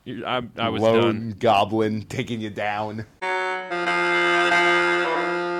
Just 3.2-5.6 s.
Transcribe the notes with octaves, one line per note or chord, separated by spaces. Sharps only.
F#3
F3
F3
F3
E3
F3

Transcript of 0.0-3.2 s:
I, I was lone done. goblin taking you down.